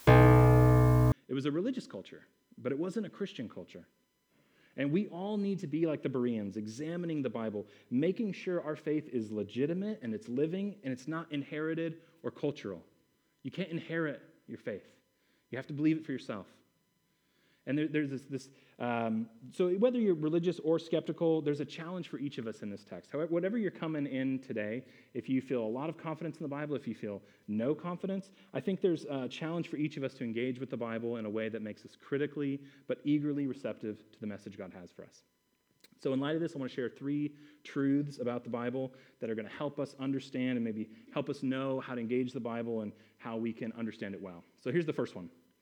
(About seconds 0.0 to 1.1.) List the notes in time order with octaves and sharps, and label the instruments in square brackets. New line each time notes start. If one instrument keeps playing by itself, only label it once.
[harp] B1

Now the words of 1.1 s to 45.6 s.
It was a religious culture, but it wasn't a Christian culture. And we all need to be like the Bereans, examining the Bible, making sure our faith is legitimate and it's living and it's not inherited or cultural. You can't inherit your faith, you have to believe it for yourself. And there, there's this, this um, so whether you're religious or skeptical, there's a challenge for each of us in this text. However, whatever you're coming in today, if you feel a lot of confidence in the Bible, if you feel no confidence, I think there's a challenge for each of us to engage with the Bible in a way that makes us critically but eagerly receptive to the message God has for us. So, in light of this, I want to share three truths about the Bible that are going to help us understand and maybe help us know how to engage the Bible and how we can understand it well. So, here's the first one